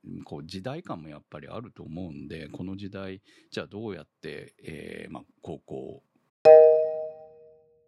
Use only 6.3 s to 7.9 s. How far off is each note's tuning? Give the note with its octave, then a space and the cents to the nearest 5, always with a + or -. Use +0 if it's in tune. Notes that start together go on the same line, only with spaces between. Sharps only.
A#4 +20 D#5 +15 G5 +0